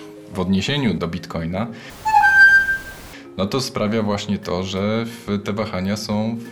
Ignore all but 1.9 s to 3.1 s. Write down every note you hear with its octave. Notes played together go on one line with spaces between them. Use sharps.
A5
G#5
G6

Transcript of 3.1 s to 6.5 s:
no to sprawia właśnie to, że te wahania są